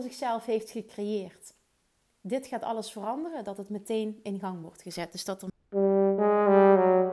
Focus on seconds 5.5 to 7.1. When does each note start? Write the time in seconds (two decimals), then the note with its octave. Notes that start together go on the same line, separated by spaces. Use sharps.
5.74 G3
6.18 G#3
6.47 G3
6.76 F#3